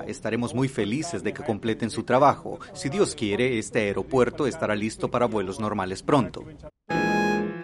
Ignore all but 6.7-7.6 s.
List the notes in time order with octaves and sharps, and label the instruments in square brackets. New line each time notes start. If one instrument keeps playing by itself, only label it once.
[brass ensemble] A#1 G#3 [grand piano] E3 F3 [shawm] G#5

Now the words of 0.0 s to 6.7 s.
Estaremos muy felices de que completen su trabajo. Si Dios quiere, este aeropuerto estará listo para vuelos normales pronto.